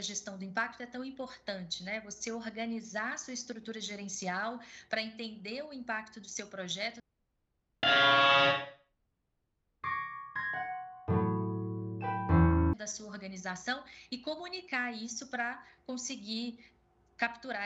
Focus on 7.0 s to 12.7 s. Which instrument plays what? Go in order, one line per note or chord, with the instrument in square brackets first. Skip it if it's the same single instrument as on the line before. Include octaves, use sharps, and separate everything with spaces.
[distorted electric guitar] C#5 F5
[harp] C#6 D6 G#6 A#6 C7
C6 G#6 A#6
F#5
A2 F#3 B3
B4 G5 E7
E2 C#4 E4 C5